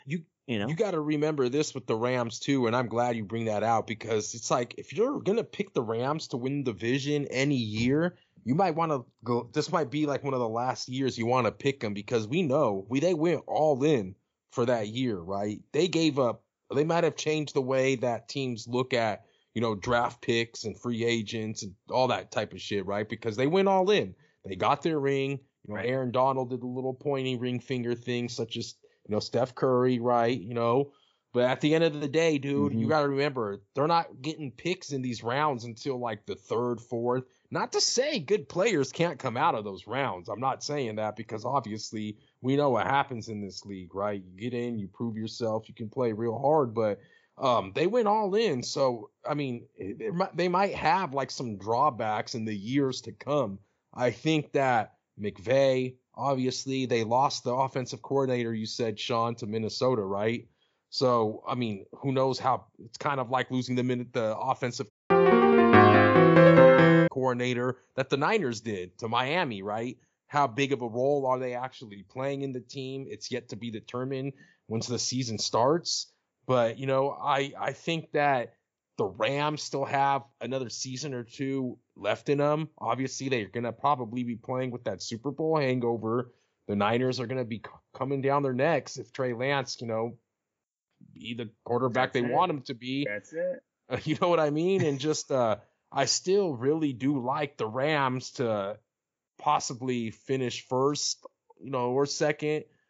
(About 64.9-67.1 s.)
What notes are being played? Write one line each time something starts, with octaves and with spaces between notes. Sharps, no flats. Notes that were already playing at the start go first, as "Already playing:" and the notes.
F3 G4
F#4
A#3
G4
A#3
F4
G#2 F#4
C4 F4
E3 F#4
E3 C5
C#5
C3 C5
E3